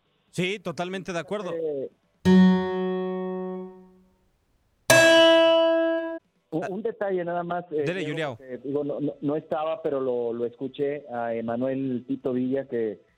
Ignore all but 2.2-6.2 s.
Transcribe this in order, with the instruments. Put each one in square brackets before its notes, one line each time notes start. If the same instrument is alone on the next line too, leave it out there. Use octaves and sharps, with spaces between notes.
[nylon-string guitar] F#3
[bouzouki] E4